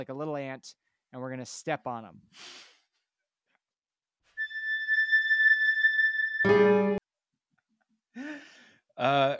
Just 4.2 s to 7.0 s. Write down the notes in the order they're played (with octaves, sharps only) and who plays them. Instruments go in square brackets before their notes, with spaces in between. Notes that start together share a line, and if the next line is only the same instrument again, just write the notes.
[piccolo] A6
[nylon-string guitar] G3 G#4